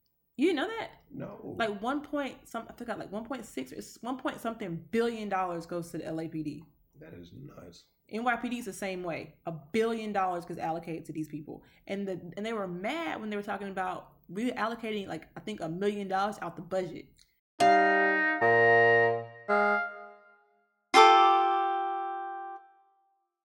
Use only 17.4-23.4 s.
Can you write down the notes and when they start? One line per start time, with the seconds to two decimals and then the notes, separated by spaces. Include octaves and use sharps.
17.60 G3 D#4 F5
18.42 A#2 A#5
19.49 G#3 F5
20.94 F4 G4 A4 D6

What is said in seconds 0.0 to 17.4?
You didn't know that? No. Like one point some I forgot like one point six or it's one point something billion dollars goes to the LAPD. that is nuts. NYPD is the same way. A billion dollars gets allocated to these people, and the and they were mad when they were talking about reallocating like I think a million dollars out the budget